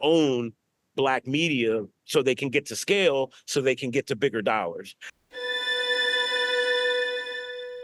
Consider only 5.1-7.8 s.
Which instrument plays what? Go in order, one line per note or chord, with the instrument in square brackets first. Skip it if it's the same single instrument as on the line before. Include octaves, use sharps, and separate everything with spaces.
[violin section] B4 A6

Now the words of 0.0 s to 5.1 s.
own black media so they can get to scale so they can get to bigger dollars.